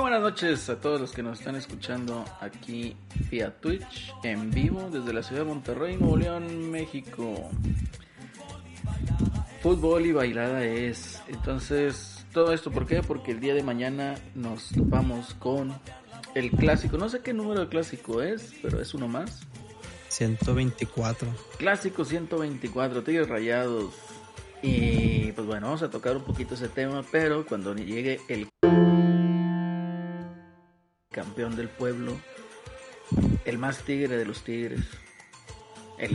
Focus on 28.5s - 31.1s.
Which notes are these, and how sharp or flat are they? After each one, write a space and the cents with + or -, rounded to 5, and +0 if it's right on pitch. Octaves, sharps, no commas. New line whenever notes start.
F3 +0 E4 +0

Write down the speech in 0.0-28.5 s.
buenas noches a todos los que nos están escuchando aquí vía Twitch en vivo desde la ciudad de Monterrey, Nuevo León, México. Fútbol y bailada es. Entonces, todo esto, ¿por qué? Porque el día de mañana nos topamos con el clásico. No sé qué número de clásico es, pero es uno más. 124. Clásico 124, Tigres Rayados. Y pues bueno, vamos a tocar un poquito ese tema, pero cuando llegue el